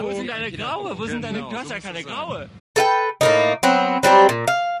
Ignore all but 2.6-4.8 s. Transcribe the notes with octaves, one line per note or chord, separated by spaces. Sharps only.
A4 B4 F5 G5
A2 A#3 D#4
F#3 B3 C4
F#3 G3 C4 G4
A#2
F5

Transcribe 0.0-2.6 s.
Wo sind deine graue? Wo sind deine, Genau, du hast ja keine graue.